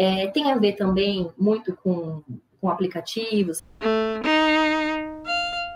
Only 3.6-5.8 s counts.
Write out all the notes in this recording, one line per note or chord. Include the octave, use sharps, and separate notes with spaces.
A3
D#4
F5